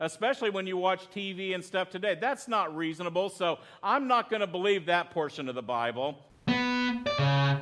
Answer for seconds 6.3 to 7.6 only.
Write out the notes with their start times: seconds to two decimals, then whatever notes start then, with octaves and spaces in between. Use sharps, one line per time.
6.49 B3
7.07 D5
7.19 C#3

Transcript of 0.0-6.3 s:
Especially when you watch TV and stuff today. That's not reasonable. So I'm not going to believe that portion of the Bible.